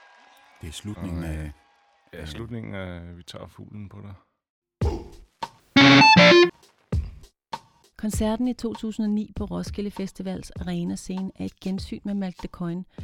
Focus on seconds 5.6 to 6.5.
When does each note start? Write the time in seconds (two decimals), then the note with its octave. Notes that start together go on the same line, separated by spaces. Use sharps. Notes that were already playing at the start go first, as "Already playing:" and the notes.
5.77 C3 C#4
6.01 A5
6.17 F3 D5
6.31 F4